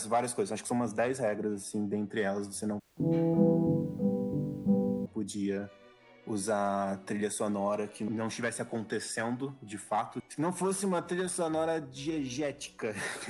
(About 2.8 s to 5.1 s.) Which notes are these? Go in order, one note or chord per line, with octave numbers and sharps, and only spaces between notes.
D3 E3
G3 B3
D3
G3 B3
D3
G3 B3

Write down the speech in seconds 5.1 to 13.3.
podia usar trilha sonora que não estivesse acontecendo de fato. Se não fosse uma trilha sonora diegética,